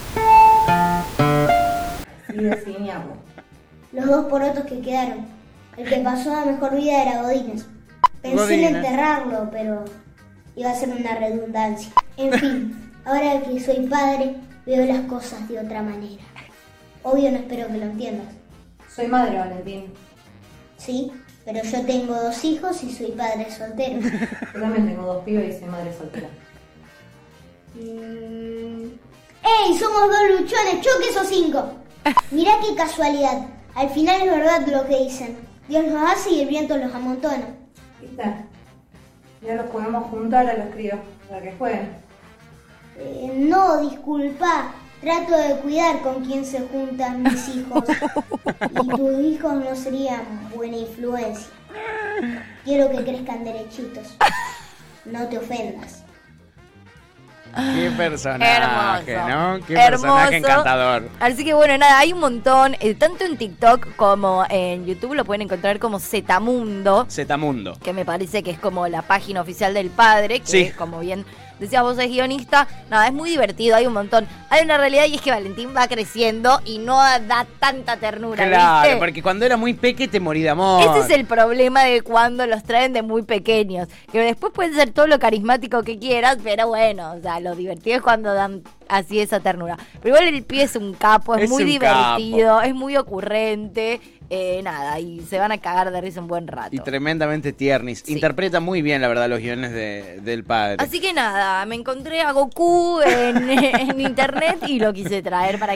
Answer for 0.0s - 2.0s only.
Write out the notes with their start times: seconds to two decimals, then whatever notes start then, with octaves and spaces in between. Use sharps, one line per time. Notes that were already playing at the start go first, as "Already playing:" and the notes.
0.16 A4
0.68 F3
1.19 D3
1.49 F5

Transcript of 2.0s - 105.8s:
Sí, designiamo. Los dos porotos que quedaron. El que pasó la mejor vida era Godínez. Pensé Godínez. en enterrarlo, pero iba a ser una redundancia. En fin, ahora que soy padre, veo las cosas de otra manera. Obvio no espero que lo entiendas. Soy madre, Valentín. Sí, pero yo tengo dos hijos y soy padre soltero. Yo también tengo dos pibes y soy madre soltera. Mm. ¡Ey! Somos dos luchones, choque esos cinco. Mirá qué casualidad. Al final es verdad lo que dicen. Dios los hace y el viento los amontona. ¿Viste? Ya los podemos juntar a los críos para que jueguen. Eh, no, disculpa. Trato de cuidar con quién se juntan mis hijos. Y tus hijos no serían buena influencia. Quiero que crezcan derechitos. No te ofendas. Qué personaje, Hermoso. ¿no? Qué personaje encantador. Así que bueno, nada, hay un montón, eh, tanto en TikTok como en YouTube lo pueden encontrar como Zetamundo, Zetamundo. que me parece que es como la página oficial del padre, que Sí. como bien decías vos es guionista, nada, es muy divertido, hay un montón. Hay una realidad y es que Valentín va creciendo y no da tanta ternura, Claro, ¿viste? porque cuando era muy peque te morí de amor. Ese es el problema de cuando los traen de muy pequeños. Que después pueden ser todo lo carismático que quieras, pero bueno, o sea, lo divertido es cuando dan así esa ternura. Pero igual el pie es un capo, es, Es muy divertido, es muy ocurrente. eh, nada, y se van a cagar de risa un buen rato. Y tremendamente tiernis. Sí. Interpreta muy bien, la verdad, los guiones de- del padre. Así que nada, me encontré a Goku en, en internet y lo quise traer para